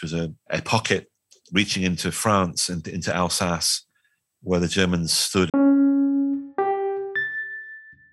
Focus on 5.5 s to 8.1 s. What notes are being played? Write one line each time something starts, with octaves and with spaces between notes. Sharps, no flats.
C#4
G4
A6